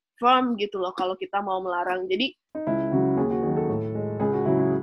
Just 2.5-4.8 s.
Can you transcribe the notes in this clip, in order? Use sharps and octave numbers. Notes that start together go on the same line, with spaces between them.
D#4
C#2 E4
C#3 F#3 F#4
D#2 G#4
F#4
D#3 F#3 G#4
A4
A2
G#3
C#2 G#4
F#4
C#3 F#3 E4
E4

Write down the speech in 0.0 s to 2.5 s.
firm gitu loh kalau kita mau melarang. Jadi